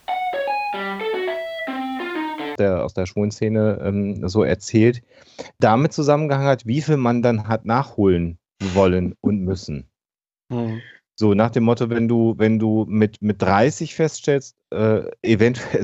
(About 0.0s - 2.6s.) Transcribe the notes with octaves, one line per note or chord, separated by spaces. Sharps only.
F#5
C#5
G#5
G3
A4
F#4
E5
C4
F4
D#4
D3